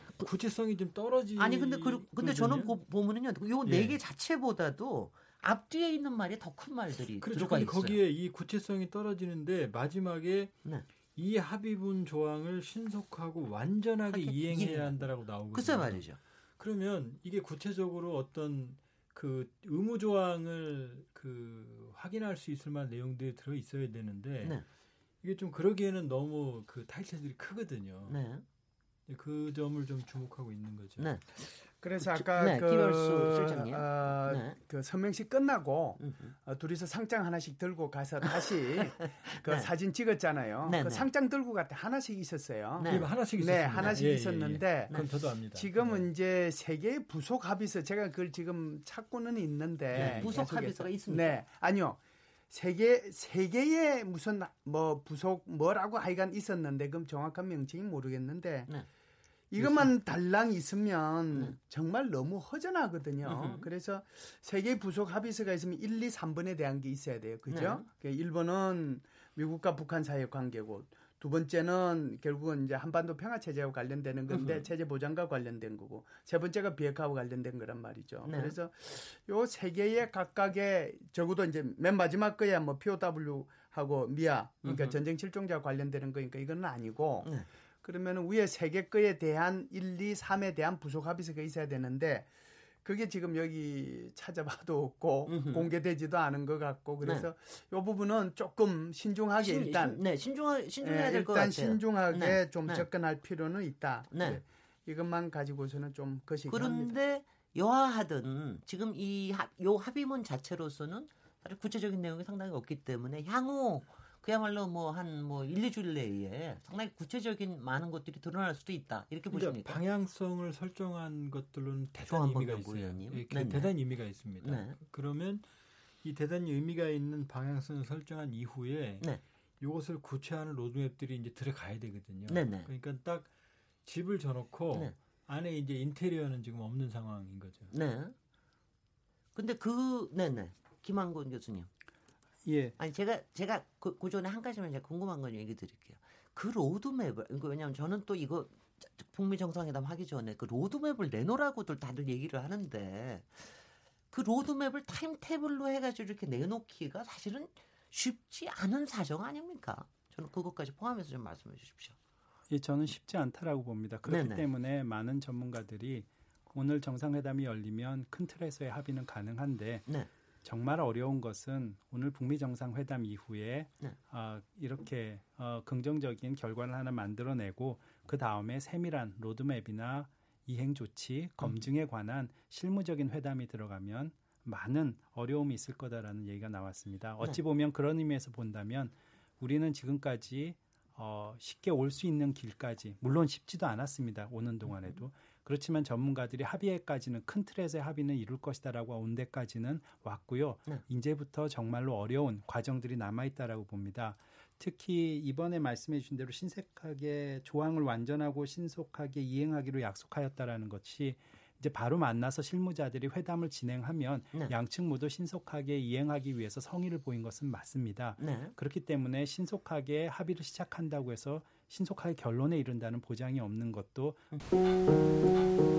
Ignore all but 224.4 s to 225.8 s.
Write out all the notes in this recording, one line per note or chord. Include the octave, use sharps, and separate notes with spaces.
F#3
D#3
F#3
D#3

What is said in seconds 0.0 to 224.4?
구체성이 좀 떨어지. 아니 근데 그 근데 저는 보, 보면은요, 요 네개 예. 자체보다도 앞뒤에 있는 말이 더 큰 말들이 그렇죠. 들어가 있어요. 거기에 이 구체성이 떨어지는데 마지막에 네. 이 합의문 조항을 신속하고 완전하게 이행해야 한다라고 나오거든요. 글쎄 말이죠. 그러면 이게 구체적으로 어떤 그 의무 조항을 그 확인할 수 있을 만한 내용들이 들어 있어야 되는데 네. 이게 좀 그러기에는 너무 그 타이틀들이 크거든요. 네. 그 점을 좀 주목하고 있는 거죠. 네. 그래서 아까 네, 그, 실장님. 어, 네. 그 서명식 끝나고 어, 둘이서 상장 하나씩 들고 가서 다시 그 네. 사진 찍었잖아요. 네, 그 네. 상장 들고 갔다 하나씩 있었어요. 네, 하나씩 있었습니다. 네, 하나씩 예, 있었는데 예, 예. 그건 저도 압니다. 지금은 네. 이제 세 개의 부속 합의서 제가 그걸 지금 찾고는 있는데 부속 합의서가 있습니다. 네, 아니요. 세 개, 세 개의 무슨 뭐 부속 뭐라고 하여간 있었는데 그럼 정확한 명칭이 모르겠는데 이것만 달랑 있으면 네. 정말 너무 허전하거든요. 으흠. 그래서 세계 부속 합의서가 있으면 1, 2, 3번에 대한 게 있어야 돼요. 그죠? 네. 1번은 미국과 북한 사이의 관계고 두 번째는 결국은 이제 한반도 평화 체제와 관련되는 건데 으흠. 체제 보장과 관련된 거고 세 번째가 비핵화와 관련된 거란 말이죠. 네. 그래서 요 세 개의 각각의 적어도 이제 맨 마지막 거야 뭐 POW하고 미아 그러니까 으흠. 전쟁 실종자와 관련되는 거니까 이건 아니고 네. 그러면 위에 세 개 거에 대한 1, 2, 3에 대한 부속 합의서가 있어야 되는데 그게 지금 여기 찾아봐도 없고 음흠. 공개되지도 않은 것 같고 그래서 네. 이 부분은 조금 신중하게 신, 일단 네 신중하 신중해야 네, 될것 같아요. 일단 신중하게 네. 좀 네. 접근할 필요는 있다. 네. 네. 이것만 가지고서는 좀 것이 그런데 여하하든 지금 이 요 합의문 자체로서는 구체적인 내용이 상당히 없기 때문에 향후 그야말로 뭐 한뭐 뭐 1, 2주일 내에 상당히 구체적인 많은 것들이 드러날 수도 있다. 이렇게 그러니까 보십니까? 방향성을 설정한 것들은 대단히 의미가 있어요. 예, 대단히 의미가 있습니다. 네. 그러면 이 대단히 의미가 있는 방향성을 설정한 이후에 네. 이것을 구체화하는 로드맵들이 이제 들어가야 되거든요. 네네. 그러니까 딱 집을 져놓고 네. 안에 이제 인테리어는 지금 없는 상황인 거죠. 네. 근데 그 네네 김한권 교수님. 예. 아니 제가 제가 그, 그 전에 한 가지만 제가 궁금한 건 얘기 드릴게요. 그 로드맵을 그러니까 왜냐하면 저는 또 이거 북미 정상회담 하기 전에 그 로드맵을 내놓으라고들 다들 얘기를 하는데 그 로드맵을 timetable로 해가지고 이렇게 내놓기가 사실은 쉽지 않은 사정 아닙니까? 저는 그것까지 포함해서 좀 말씀해 주십시오. 예, 저는 쉽지 않다라고 봅니다. 그렇기 네네. 때문에 많은 전문가들이 오늘 정상회담이 열리면 큰 틀에서의 합의는 가능한데 네. 정말 어려운 것은 오늘 북미 정상회담 이후에 네. 어, 이렇게 어, 긍정적인 결과를 하나 만들어내고 그 다음에 세밀한 로드맵이나 이행 조치 검증에 관한 실무적인 회담이 들어가면 많은 어려움이 있을 거다라는 얘기가 나왔습니다. 어찌 네. 보면 그런 의미에서 본다면 우리는 지금까지 어, 쉽게 올 수 있는 길까지 물론 쉽지도 않았습니다. 오는 동안에도 그렇지만 전문가들이 합의에까지는 큰 틀에서의 합의는 이룰 것이다라고 온 데까지는 왔고요. 네. 이제부터 정말로 어려운 과정들이 남아 있다라고 봅니다. 특히 이번에 말씀해 주신 대로 신속하게 조항을 완전하고 신속하게 이행하기로 약속하였다라는 것이 이제 바로 만나서 실무자들이 회담을 진행하면 네. 양측 모두 신속하게 이행하기 위해서 성의를 보인 것은 맞습니다. 네. 그렇기 때문에 신속하게 합의를 시작한다고 해서 신속하게 결론에 이른다는 보장이 없는 것도 음.